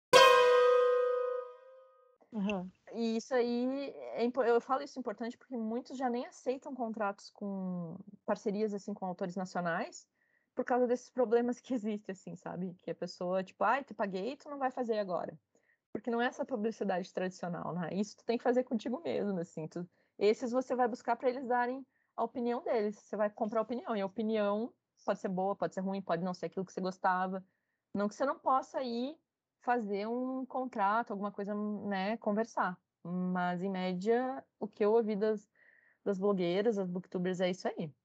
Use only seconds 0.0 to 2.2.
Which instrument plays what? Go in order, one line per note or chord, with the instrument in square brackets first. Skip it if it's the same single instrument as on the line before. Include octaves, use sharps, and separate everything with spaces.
[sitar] B4 C5 D#5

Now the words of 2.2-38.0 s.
Uhum. E isso aí, é, eu falo isso importante porque muitos já nem aceitam contratos com parcerias assim com autores nacionais por causa desses problemas que existem, assim, sabe? Que a pessoa, tipo, ai, te paguei, tu não vai fazer agora. Porque não é essa publicidade tradicional, né? Isso tu tem que fazer contigo mesmo, assim. Tu, esses você vai buscar para eles darem a opinião deles. Você vai comprar a opinião. E a opinião pode ser boa, pode ser ruim, pode não ser aquilo que você gostava. Não que você não possa ir fazer um contrato, alguma coisa, né, conversar. Mas, em média, o que eu ouvi das, das blogueiras, das booktubers, é isso aí.